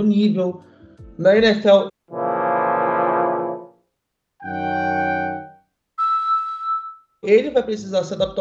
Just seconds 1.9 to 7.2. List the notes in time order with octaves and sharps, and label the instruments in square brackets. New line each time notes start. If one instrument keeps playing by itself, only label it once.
[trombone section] A#2 C#3 E3 F3
[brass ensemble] F#2 D#3 C#4 F#5 G5
[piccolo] E6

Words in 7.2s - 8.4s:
ele vai precisar se adaptar